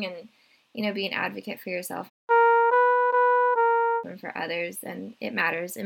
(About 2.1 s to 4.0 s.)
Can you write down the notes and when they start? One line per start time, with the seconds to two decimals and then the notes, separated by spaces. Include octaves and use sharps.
2.30 A#4
2.72 B4
3.13 B4
3.56 A#4